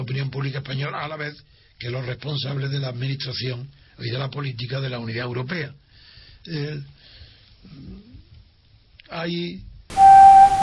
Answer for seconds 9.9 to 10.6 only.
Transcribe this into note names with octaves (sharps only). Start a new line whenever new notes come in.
G5